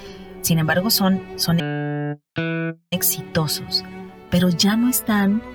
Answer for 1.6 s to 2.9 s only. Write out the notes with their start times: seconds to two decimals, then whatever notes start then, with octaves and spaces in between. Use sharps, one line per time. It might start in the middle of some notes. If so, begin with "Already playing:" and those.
Already playing: D3
2.38 E3